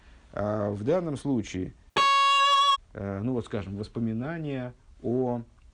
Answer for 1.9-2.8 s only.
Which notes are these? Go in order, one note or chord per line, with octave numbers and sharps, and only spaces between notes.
C#5